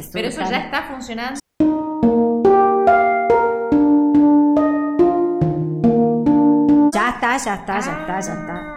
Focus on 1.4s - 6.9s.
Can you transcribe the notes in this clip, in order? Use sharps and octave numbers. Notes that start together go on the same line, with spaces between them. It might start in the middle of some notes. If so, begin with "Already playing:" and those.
D#4
A#3
G4
F5
A#4
D4
D4
D#5
F4
D#3
A#3
D4
D4